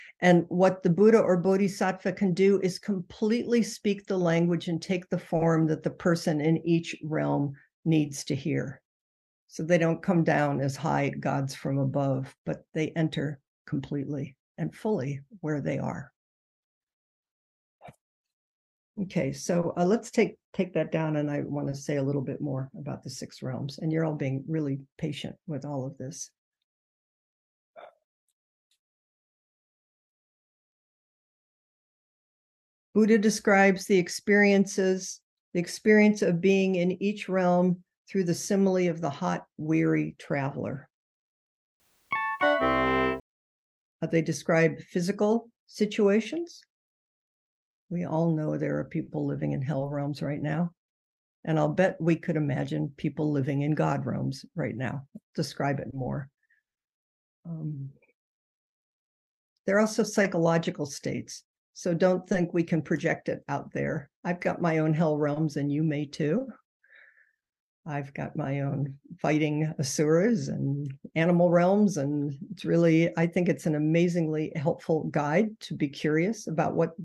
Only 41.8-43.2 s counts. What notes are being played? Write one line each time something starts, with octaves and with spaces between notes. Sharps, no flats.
A5 C#6
D4 E5 F#5 B5 C#6
C2 C4
E4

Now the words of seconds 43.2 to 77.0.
They describe physical situations. We all know there are people living in hell realms right now. And I'll bet we could imagine people living in God realms right now. Describe it more. Um, there are also psychological states. So don't think we can project it out there. I've got my own hell realms, and you may too. I've got my own fighting asuras and animal realms. And it's really, I think it's an amazingly helpful guide to be curious about what